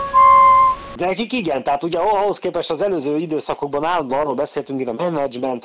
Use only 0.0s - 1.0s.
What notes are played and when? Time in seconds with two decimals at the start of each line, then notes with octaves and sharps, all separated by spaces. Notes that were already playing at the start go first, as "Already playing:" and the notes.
Already playing: C#5
0.14 C6